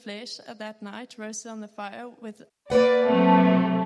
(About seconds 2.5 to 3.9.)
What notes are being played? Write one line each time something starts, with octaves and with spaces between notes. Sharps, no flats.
A#3 B4 D5 F#5
C3 F#3 A3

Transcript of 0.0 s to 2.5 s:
flesh at that night, roasted on the fire with